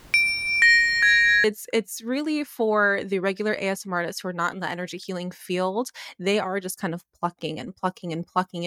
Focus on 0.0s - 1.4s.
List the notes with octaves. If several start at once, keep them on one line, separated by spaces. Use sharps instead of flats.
D7
A#6
G#6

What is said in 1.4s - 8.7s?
it's it's really for the regular ASMR artists who are not in the energy healing field. They are just kind of plucking and plucking and plucking